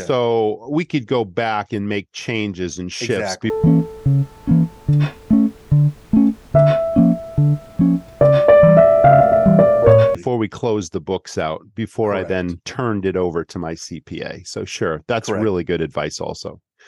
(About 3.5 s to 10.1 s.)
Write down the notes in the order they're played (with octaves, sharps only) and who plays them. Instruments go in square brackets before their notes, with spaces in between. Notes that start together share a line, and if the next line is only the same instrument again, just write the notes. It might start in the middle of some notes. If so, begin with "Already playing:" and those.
Already playing: [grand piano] A4
[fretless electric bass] E3 A#3 C#4
C#3
E3 A#3 C#4
D3
A3 C#4
D3
A3 C#4
[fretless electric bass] D3 [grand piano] E5
[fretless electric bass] F3 A#3 C#4
D3
F3 A#3 C#4
[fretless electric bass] C#3 [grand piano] D5
[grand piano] D5
[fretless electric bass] E3 G3
[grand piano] E5
[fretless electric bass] C#3 [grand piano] F5
[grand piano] E5
F5
E5
[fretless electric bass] E3 G3
[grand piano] D5
A#4
[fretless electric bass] A2 [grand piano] C#5